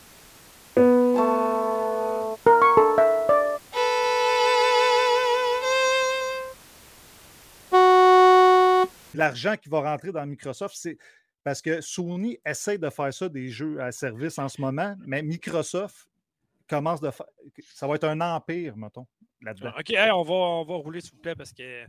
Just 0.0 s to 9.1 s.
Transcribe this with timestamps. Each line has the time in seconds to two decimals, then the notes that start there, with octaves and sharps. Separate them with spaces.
0.77 B3
1.14 A3 A5 C6
2.47 A#4
2.62 C#6
2.77 A4
2.98 E5
3.29 D5
3.74 A4 B4
5.64 C5
7.73 F#4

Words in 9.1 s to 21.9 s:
de l'argent qui va rentrer dans Microsoft. C'est parce que Sony essaie de faire ça, des jeux à service en ce moment, mais Microsoft commence de faire. Ça va être un empire, mettons, là-dedans. OK, hey, on, va, on va rouler, s'il vous plaît, parce que.